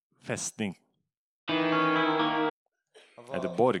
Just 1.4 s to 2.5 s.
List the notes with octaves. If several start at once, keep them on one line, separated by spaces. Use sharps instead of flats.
D#3 E3
C#4
E4
A#3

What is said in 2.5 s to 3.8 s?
В, Это Борг.